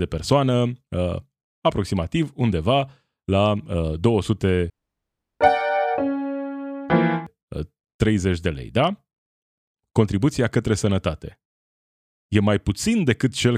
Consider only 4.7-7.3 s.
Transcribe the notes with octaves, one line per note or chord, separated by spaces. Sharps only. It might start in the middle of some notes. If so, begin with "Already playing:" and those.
A#4 D5 F#5 G5
C#4
E3 F3 A#3